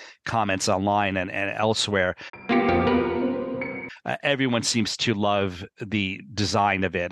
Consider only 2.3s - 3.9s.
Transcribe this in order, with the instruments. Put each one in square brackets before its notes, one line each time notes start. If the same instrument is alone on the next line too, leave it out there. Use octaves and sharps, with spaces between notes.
[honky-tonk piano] D7
[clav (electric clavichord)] A#3 F4 G4 [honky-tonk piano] B3 C#7
[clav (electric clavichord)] F2 F3 G4
[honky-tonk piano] B2 [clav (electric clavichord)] A#4 B4
[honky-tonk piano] C4 C5
C#7